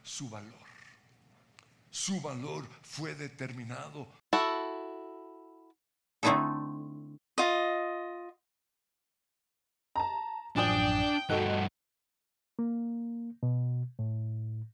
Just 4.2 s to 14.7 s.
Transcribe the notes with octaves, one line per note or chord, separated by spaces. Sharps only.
E4 F#4 A4
D3 A3 C4 D#4 E4 A4
F4 D#5
A5 A#5
A1 F#2 F3 D4 D5 G5 G#5 D#6
G2 A3 D#4 F#4 A4 F#5
A#3
B2
A2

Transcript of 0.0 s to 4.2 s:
su valor. Su valor fue determinado